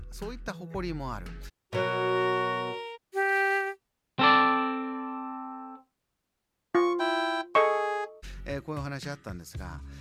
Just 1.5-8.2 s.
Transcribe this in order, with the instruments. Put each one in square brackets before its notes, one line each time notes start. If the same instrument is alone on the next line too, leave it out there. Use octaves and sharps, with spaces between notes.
[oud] B2 F#3 [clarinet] F#4 [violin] A#4
[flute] G4
[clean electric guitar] C4 A4 D5
[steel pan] F4 [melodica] C#6
[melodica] E4 G5
[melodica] G#4 [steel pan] A4 D#5 C#6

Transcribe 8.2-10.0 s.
えーこういうお話あったんですが